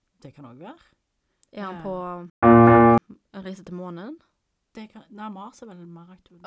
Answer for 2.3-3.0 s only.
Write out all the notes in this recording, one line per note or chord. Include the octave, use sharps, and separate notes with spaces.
A#2
A#2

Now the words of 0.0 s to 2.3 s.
Det kan òg være. Er han på